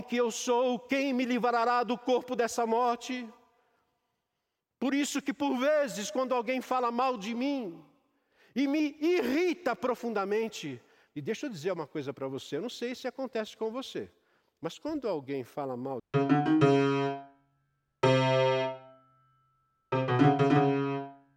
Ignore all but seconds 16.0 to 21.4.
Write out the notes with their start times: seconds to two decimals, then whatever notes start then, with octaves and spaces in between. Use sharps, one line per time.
16.14 C#3
16.29 D3
16.46 D#3
16.61 C#3
18.03 C3
19.92 C3
20.08 B2
20.19 D3
20.24 C#3
20.39 C#3
20.50 D3
20.56 C#3